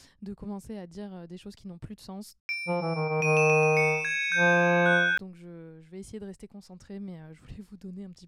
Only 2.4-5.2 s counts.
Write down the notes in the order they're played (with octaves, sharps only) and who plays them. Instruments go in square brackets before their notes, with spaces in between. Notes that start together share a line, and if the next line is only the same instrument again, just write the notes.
[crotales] D7
[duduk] F3
E3
D#3
D#3
[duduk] D#3 [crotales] D#7
[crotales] E7
D#7
D#7
C#7
G#6
[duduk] F3 [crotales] G6
[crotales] F#6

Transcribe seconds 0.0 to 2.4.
de commencer à dire euh, des choses qui n'ont plus de sens.